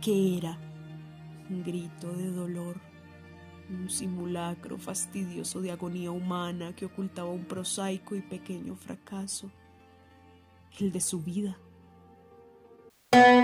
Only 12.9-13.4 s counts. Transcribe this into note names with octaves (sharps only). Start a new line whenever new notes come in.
B3